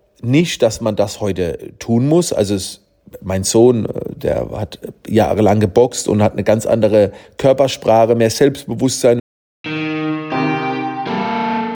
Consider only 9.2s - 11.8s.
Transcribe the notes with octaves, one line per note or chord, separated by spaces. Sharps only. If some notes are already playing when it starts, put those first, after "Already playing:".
D#3
C3 D#3 G4
G3 A#3 A4